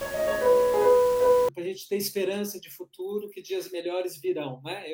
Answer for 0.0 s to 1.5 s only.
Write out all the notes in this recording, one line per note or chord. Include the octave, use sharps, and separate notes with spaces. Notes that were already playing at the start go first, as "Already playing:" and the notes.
C#5
D#5
C#5
B4
G#4
B4
B4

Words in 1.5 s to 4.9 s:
Para a gente ter esperança de futuro, que dias melhores virão, né?